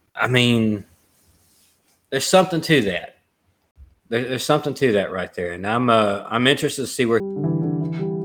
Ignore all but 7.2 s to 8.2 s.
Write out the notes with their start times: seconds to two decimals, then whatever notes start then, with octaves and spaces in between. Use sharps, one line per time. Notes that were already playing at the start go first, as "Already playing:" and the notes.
Already playing: G3
7.36 D3
7.44 E3
7.62 D3
7.81 E3
7.99 G3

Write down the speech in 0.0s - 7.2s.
I mean, there's something to that. There, there's something to that right there, and I'm uh I'm interested to see where